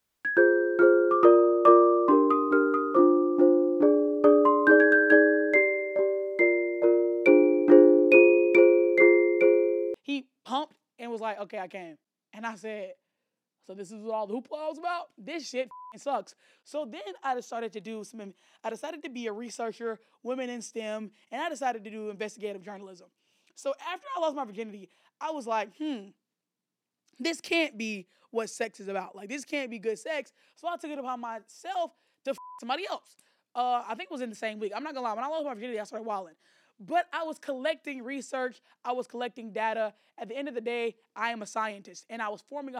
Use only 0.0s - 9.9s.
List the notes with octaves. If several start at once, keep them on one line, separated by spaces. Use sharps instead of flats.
G#6
F4 G#4 C5 G6
F4 G#4 C5 F6
D6
F4 A#4 D5 D#6
F4 A#4 D5 D6
D4 G4 A#4 C6
D#6
D4 G4 A#4 F6
D#6
D4 F4 C5 D6
D4 F4 C5
D4 G#4 D5
D4 G#4 D5 D#6
C6
D#4 G#4 D5 G6
G#6
G6
D#4 G#4 D5 G#6
G4 D5 C7
G4 D5
F4 A#4 D5 C7
F4 A#4 D5
D4 F4 G#4 C5 D7
D4 F4 G#4 C5
F4 G#4 C5 D#7
F4 G#4 C5 D7
F4 G#4 C5 C7
F4 G#4 C5 D7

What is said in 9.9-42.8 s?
He pumped and was like, "Okay, I came," and I said, "So this is what all the hoopla was about. This shit sucks." So then I decided to do some. I decided to be a researcher, women in STEM, and I decided to do investigative journalism. So after I lost my virginity, I was like, "Hmm." This can't be what sex is about. Like this can't be good sex. So I took it upon myself to f- somebody else. Uh, I think it was in the same week. I'm not gonna lie. When I lost my virginity, I started wilding. But I was collecting research. I was collecting data. At the end of the day, I am a scientist, and I was forming a